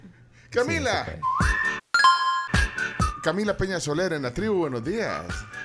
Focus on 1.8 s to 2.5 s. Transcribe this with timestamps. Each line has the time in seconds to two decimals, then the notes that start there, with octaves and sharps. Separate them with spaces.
1.94 F6
1.99 G#6
2.04 C6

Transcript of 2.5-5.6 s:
Camila Peña Soler en la tribu, buenos días.